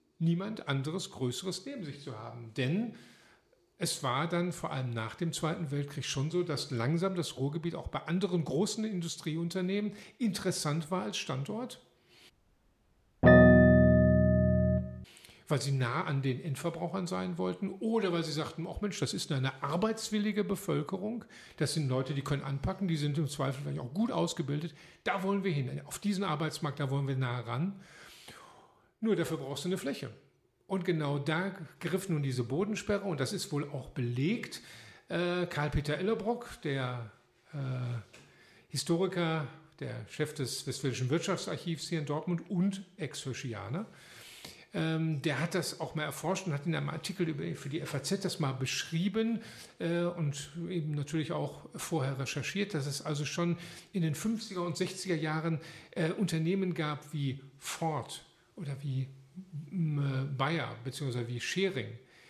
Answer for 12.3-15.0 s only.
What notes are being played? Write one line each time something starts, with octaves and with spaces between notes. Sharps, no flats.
E2 B2 F#3 D#5 A6